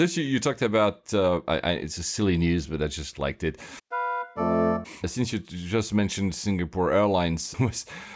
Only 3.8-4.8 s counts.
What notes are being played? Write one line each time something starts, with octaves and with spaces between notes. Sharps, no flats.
B4 F5
F2 A3 A4 D5